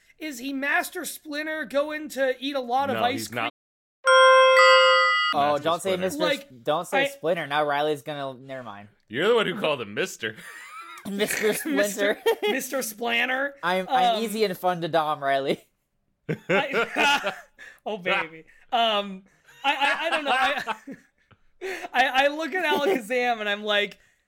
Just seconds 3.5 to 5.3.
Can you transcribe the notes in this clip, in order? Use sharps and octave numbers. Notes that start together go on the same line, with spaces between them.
C5 F6
D#6 B6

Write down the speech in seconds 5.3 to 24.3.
not Oh, don't say Splinter. Mr. Like, don't say I- Splinter. Now Riley's gonna. Never mind. You're the one who called him Mister. Mr. Splinter. Mr. Splanter. I'm I'm Um, easy and fun to dom, Riley. I, oh baby. Um, I, I, I don't know. I, I, I look at Alakazam and I'm like,